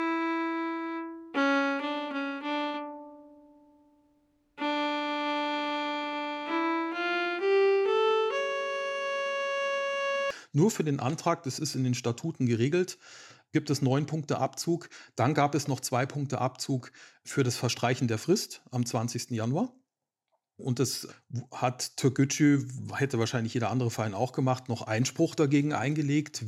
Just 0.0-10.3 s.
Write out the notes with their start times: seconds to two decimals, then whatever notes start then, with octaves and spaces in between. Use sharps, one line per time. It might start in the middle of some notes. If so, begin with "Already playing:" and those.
Already playing: E4
1.34 C#4
1.81 D4
2.12 C#4
2.42 D4
4.60 D4
6.46 E4
6.93 F4
7.40 G4
7.87 A4
8.33 C#5